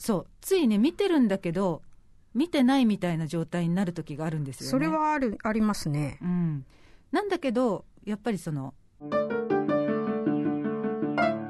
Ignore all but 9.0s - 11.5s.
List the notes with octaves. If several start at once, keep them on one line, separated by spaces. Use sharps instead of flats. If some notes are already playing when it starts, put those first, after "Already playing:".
Already playing: D3
A3 D5
A3 A#4
D3 G4
D3 D5
A3
A3
D3
D3
A3
A3
D3
F5
A2 E5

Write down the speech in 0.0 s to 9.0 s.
そう、ついね、見てるんだけど、見てないみたいな状態になる時があるんですよね。それはある、ありますねう。ん。なんだけど、やっぱりその、